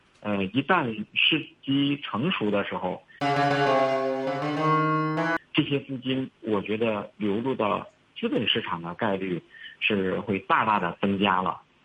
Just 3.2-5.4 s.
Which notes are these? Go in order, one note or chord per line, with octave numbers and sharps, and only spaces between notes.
C#3
C#3
C#3
C3
C#3
D3
D#3
E3